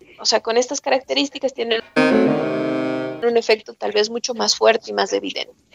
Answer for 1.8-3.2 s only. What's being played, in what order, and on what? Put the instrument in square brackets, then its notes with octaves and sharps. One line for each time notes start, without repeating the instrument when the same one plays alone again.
[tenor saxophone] D#3 [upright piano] C4
[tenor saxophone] F#3 [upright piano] A3
[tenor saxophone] D3 [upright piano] D#3
[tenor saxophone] C3